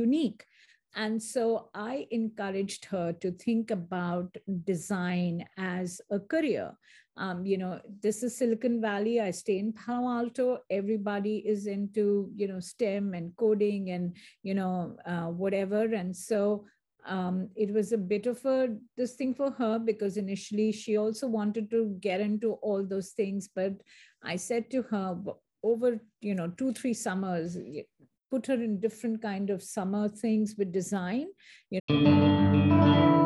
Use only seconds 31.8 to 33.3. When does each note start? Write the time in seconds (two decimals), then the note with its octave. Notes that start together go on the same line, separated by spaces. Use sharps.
31.90 D3
32.05 G2 D3 D4
32.22 D3
32.38 G2
32.54 D3
32.70 G2 E4
32.82 D3 D4
32.93 E3 E4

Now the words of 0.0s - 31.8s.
unique. And so I encouraged her to think about design as a career. Um, you know, this is Silicon Valley. I stay in Palo Alto. Everybody is into, you know, STEM and coding and, you know, uh, whatever. And so um, it was a bit of a this thing for her because initially she also wanted to get into all those things. But I said to her, over you know two three summers put her in different kind of summer things with design you